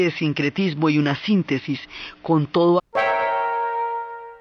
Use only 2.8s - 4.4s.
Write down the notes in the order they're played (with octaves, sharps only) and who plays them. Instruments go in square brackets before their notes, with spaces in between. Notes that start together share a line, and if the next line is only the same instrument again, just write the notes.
[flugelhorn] A#4 [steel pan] C#5 E5 G5